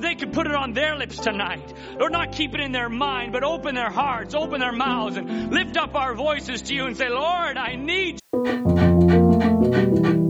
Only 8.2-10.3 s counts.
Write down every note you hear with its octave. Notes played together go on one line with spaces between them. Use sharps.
B3
B3
F2
F2
F3
A#3
A3
A3
B2
G3
E3
E3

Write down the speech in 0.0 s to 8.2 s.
they could put it on their lips tonight, Lord, not keep it in their mind, but open their hearts, open their mouths, and lift up our voices to you and say, Lord, I need